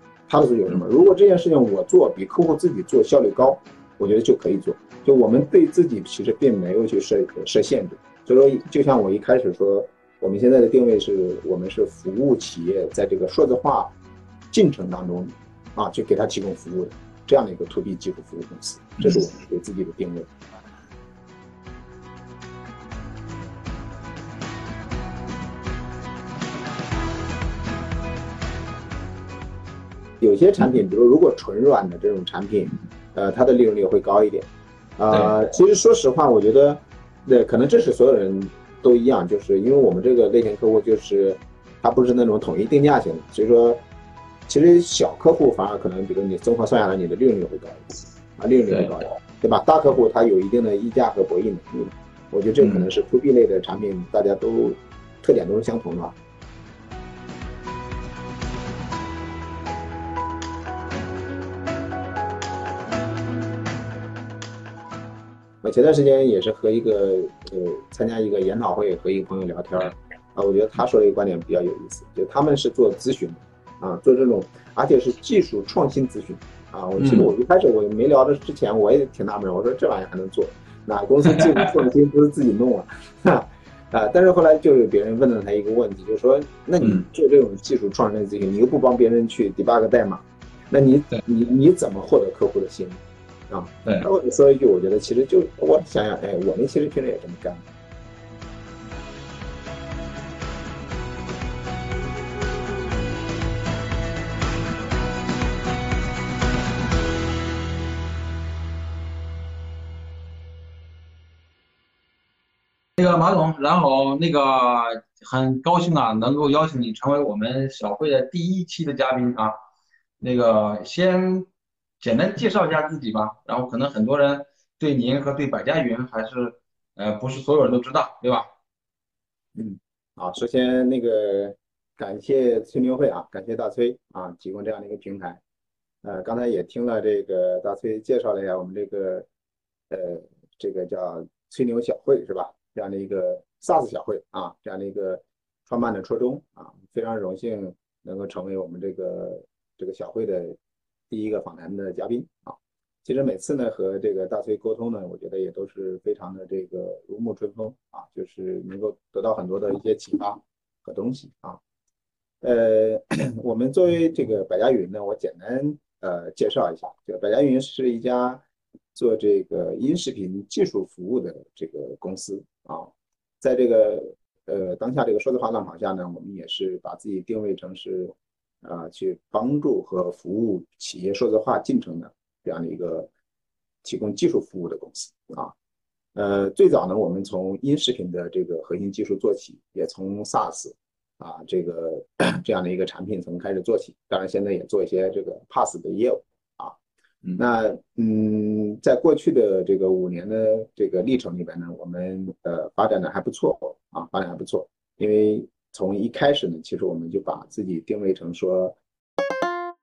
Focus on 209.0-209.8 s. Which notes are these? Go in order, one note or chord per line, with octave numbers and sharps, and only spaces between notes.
C#5
C5
F4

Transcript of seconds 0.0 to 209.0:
他的诉求是什么。如果这件事情我做比客户自己做效率高，我觉得就可以做。就我们对自己其实并没有去设设限制。所以说，就像我一开始说，我们现在的定位是我们是服务企业在这个数字化。进程当中，啊，去给他提供服务的 这样的一个 to B 技术服务公司，这是我们给自己的定位。有些产品，比如如果纯软的这种产品，呃，它的利润率会高一点。呃，其实说实话，我觉得，那可能这是所有人都一样，就是因为我们这个类型客户就是，它不是那种统一定价型，所以说。其实小客户反而可能，比如你综合算下来，你的利润率会高一些，啊，利润率会高一点，对吧？大客户他有一定的溢价和博弈能力，我觉得这可能是 to B 类的产品，大家都 特点都是相同的。我前段时间也是和一个呃参加一个研讨会，和一个朋友聊天儿，啊，我觉得他说的一个观点比较有意思，就他们是做咨询的。啊，做这种，而且是技术创新咨询啊。我其实我一开始我没聊的之前，我也挺纳闷，我说这玩意还能做？哪公司技术创新不是自己弄啊？啊，但是后来就有别人问了他一个问题，就是说，那你做这种技术创新咨询，你又不帮别人去 debug 代码，那你你你怎么获得客户的信任啊？对，那我说一句，我觉得其实就我想想，哎，我们其实平时也这么干。那个马总，然后那个很高兴啊，能够邀请你成为我们小会的第一期的嘉宾啊。那个先简单介绍一下自己吧，然后可能很多人对您和对百家云还是呃不是所有人都知道，对吧？嗯，好，首先那个感谢吹牛会啊，感谢大崔啊，提供这样的一个平台。呃，刚才也听了这个大崔介绍了一下我们这个呃这个叫吹牛小会是吧？这样的一个 SaaS 小会啊，这样的一个 创办的初衷啊，非常荣幸能够成为我们这个这个小会的第一个访谈的嘉宾啊。其实每次呢和这个大崔沟通呢，我觉得也都是非常的这个如沐春风啊，就是能够得到很多的一些启发和东西啊。呃，我们作为这个百家云呢，我简单呃介绍一下，这个百家云是一家。做这个音视频技术服务的这个公司啊，在这个呃当下这个数字化浪潮下呢，我们也是把自己定位成是啊去帮助和服务企业数字化进程的这样的一个提供技术服务的公司啊。呃，最早呢，我们从音视频的这个核心技术做起，也从 SaaS 啊这个 这样的一个产品从开始做起，当然现在也做一些这个 PaaS 的业务。那嗯，在过去的这个五年的这个历程里边呢，我们呃发展的还不错啊，发展还不错。因为从一开始呢，其实我们就把自己定位成说，